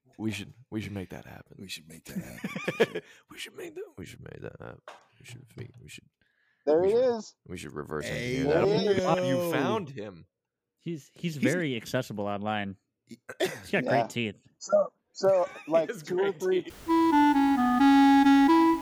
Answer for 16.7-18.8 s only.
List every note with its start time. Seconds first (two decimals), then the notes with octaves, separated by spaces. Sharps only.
16.88 E4
17.12 D4
17.34 C#4
17.57 B3
17.80 C#4
18.25 C#4
18.48 E4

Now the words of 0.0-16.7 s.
we should we should make that happen. we should make that happen. we should make that. We should make that happen. We should. We, we should. There We he should- is. We should reverse Hey, engineer that. Oh my God, yo. you found him. He's he's very accessible online. He's got Yeah. great teeth. So So like two or three dude.